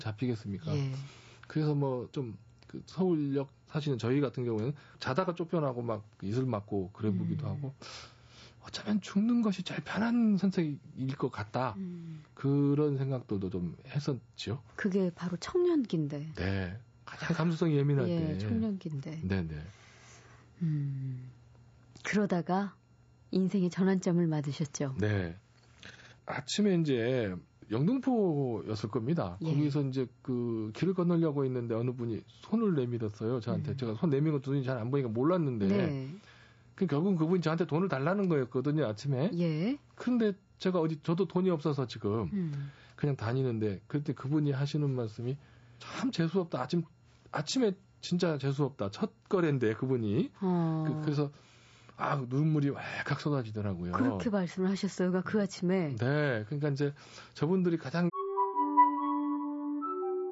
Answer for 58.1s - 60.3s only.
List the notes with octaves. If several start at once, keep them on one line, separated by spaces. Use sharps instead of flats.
G4 C#6
B5
D4 B5
B5
D4 C#6
D4
F#4 E6
G5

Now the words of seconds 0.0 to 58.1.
잡히겠습니까? 예. 그래서 뭐좀 그 서울역 사시는 저희 같은 경우에는 자다가 쫓겨나고 막 이슬 맞고 그래 보기도 음. 하고 어쩌면 죽는 것이 제일 편한 선택일 것 같다. 음. 그런 생각들도 좀 했었죠. 그게 바로 청년기인데. 네. 가장 감수성이 예민할 예, 때. 청년기인데. 네네. 음. 그러다가 인생의 전환점을 맞으셨죠. 네. 아침에 이제 영등포였을 겁니다. 예. 거기서 이제 그 길을 건너려고 했는데 어느 분이 손을 내밀었어요. 저한테. 음. 제가 손 내민 거 눈이 잘안 보이니까 몰랐는데. 네. 그 결국 그분이 저한테 돈을 달라는 거였거든요, 아침에. 예. 근데 제가 어디, 저도 돈이 없어서 지금 음. 그냥 다니는데 그때 그분이 하시는 말씀이 참 재수없다. 아침, 아침에 진짜 재수없다. 첫 거래인데 그분이. 어. 그, 그래서 아, 눈물이 왈칵 쏟아지더라고요. 그렇게 말씀을 하셨어요, 그 아침에. 네, 그러니까 이제 저분들이 가장